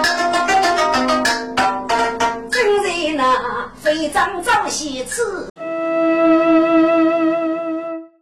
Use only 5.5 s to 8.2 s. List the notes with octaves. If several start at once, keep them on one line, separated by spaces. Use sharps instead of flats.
E4 E5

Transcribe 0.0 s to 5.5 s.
正在那非张朝夕吃